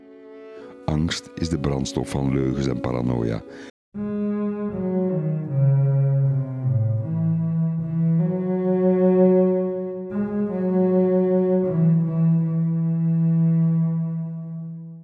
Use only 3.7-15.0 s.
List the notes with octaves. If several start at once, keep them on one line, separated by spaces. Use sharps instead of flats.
G#3
F#3
D#3
C#3
C3
A2
E3
E3
F#3
G#3
F#3
E3
E3
E3